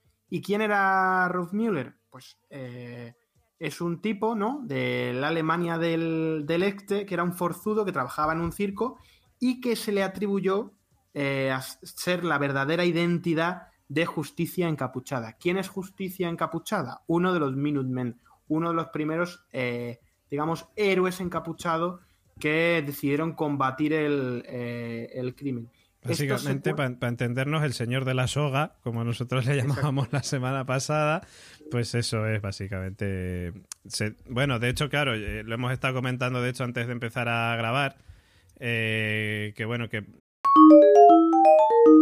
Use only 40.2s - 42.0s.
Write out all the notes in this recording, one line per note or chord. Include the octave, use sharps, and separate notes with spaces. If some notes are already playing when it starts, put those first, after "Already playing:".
C#6
D#4
D5
G#4
F5
E4
G5
D#5
A5
A#4
D#4